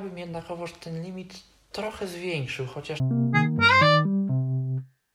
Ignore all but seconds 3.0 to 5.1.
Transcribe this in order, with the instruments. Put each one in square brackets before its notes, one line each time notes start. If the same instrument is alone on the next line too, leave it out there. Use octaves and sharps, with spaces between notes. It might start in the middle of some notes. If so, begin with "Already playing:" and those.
Already playing: [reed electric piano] C3
A#3
[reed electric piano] D#3 [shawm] G#4
[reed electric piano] G2 [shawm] A#4
[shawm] C5
[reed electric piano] D#3 [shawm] D5
[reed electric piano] G3
C3